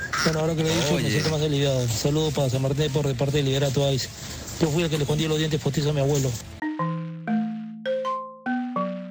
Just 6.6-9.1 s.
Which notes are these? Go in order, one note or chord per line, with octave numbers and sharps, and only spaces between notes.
D#4
E3
A3
C5
C6
B3
F#3